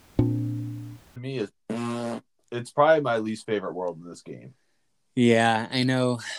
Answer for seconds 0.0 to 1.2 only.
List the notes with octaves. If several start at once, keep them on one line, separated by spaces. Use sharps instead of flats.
A#2 C4 D4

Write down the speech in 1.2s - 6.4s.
me is it's probably my least favorite world in this game. Yeah, I know.